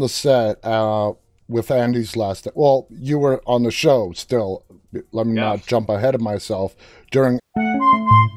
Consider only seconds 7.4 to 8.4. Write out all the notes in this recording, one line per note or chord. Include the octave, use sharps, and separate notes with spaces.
A3 F#5
C#4
C6
A3
C6
A2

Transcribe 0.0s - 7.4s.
the set uh, with Andy's last. Well, you were on the show still. Let me Yeah. not jump ahead of myself. During